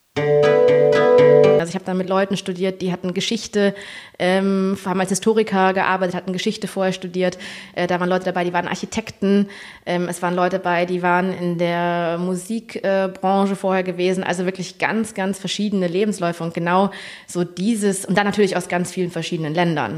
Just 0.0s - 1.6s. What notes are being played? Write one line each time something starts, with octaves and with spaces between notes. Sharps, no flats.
D3
B3 E4 B4
D3
B3 E4 B4
D3
G3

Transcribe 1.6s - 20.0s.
Also ich habe da mit Leuten studiert, die hatten Geschichte, ähm, haben als Historiker gearbeitet, hatten Geschichte vorher studiert. Äh, da waren Leute dabei, die waren Architekten. Ähm, es waren Leute dabei, die waren in der Musikbranche vorher gewesen. Also wirklich ganz, ganz verschiedene Lebensläufe und genau so dieses und dann natürlich aus ganz vielen verschiedenen Ländern.